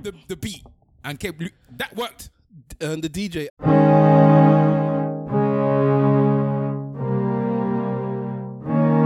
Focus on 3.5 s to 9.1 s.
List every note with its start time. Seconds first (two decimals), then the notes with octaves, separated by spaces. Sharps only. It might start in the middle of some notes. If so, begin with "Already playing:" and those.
3.61 D#3 G#3 C#4
5.29 C#3 G#3 C#4
6.97 C3 G3 A#3
8.65 D#3 A#3 C#4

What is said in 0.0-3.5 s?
the, the beat and kept loop. That worked. and the DJ